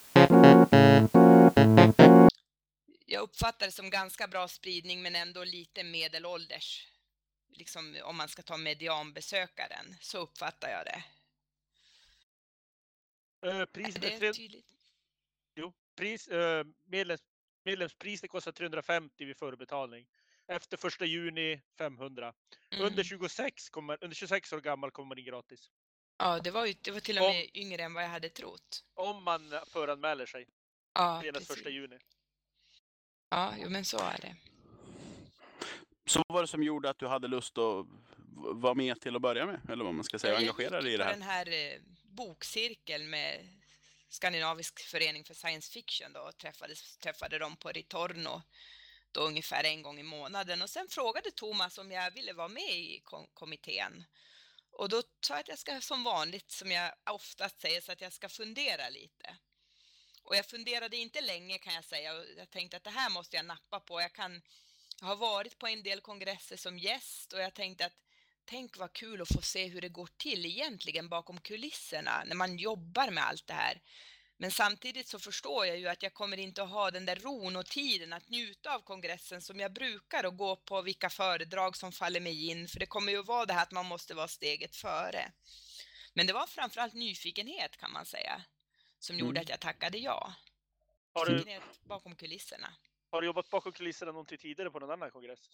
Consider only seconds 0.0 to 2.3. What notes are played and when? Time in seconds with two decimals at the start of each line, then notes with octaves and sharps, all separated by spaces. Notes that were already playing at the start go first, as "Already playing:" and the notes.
0.16 C#3 F3
0.30 F3 A#3 C#4 F#4
0.43 C#3
0.72 A2 C#3
1.14 F3 A#3 C#4 F#4
1.57 A2 C#3
1.77 C#3 F3
1.99 C3 D#3 F3 A#3 C#4 F#4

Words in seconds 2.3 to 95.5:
jag uppfattar det som ganska bra spridning men ändå lite medelålders. Liksom om man ska ta medianbesökaren, så uppfattar jag det. Eh, priset är är tydligt. jo, pris, eh, medlems, medlemspriset kostar 350 vid förbetalning. Efter första juni 500. Mm. Under 26 kommer, under 26 år gammal kommer man in gratis. Ja, det var, ju, det var till och Om- med yngre än vad jag hade trott. Om man föranmäler sig Ja, senast precis. första juni. Ja, jo, men så är det. Så vad var det som gjorde att du hade lust att vara med till att börja med? Eller vad man ska säga, engagera dig i det här? den här eh, bokcirkeln med Skandinavisk förening för science fiction då, och träffades, träffade dem på Ritorno då ungefär en gång i månaden och sen frågade Thomas om jag ville vara med i kom- kommittén. Och då sa jag att jag ska som vanligt, som jag oftast säger, så att jag ska fundera lite. Och jag funderade inte länge kan jag säga och jag tänkte att det här måste jag nappa på. Jag kan jag har varit på en del kongresser som gäst och jag tänkte att tänk vad kul att få se hur det går till egentligen bakom kulisserna när man jobbar med allt det här. Men samtidigt så förstår jag ju att jag kommer inte att ha den där ron och tiden att njuta av kongressen som jag brukar och gå på vilka föredrag som faller mig in, för det kommer ju att vara det här att man måste vara steget före. Men det var framförallt nyfikenhet kan man säga, som gjorde Mm. att jag tackade ja. Har du, Nyfikenhet bakom kulisserna. har du jobbat bakom kulisserna någonting tidigare på någon annan kongress?